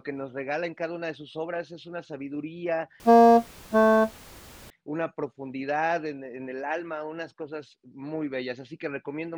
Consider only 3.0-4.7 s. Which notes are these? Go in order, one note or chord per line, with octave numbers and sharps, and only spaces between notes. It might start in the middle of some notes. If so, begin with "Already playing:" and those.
A#3
A3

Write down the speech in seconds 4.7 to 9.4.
una profundidad en, el alma, unas cosas muy bellas. Así que recomiendo